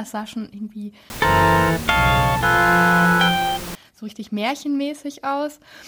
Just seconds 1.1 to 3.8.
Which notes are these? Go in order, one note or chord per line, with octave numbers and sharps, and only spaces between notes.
F#1 F#2 E3 A4 A#4 C5 A#5
D#2
B1 F2 C#3 C#5 D#5 F5 A5
F3 F4 A4 B4 G#5
G5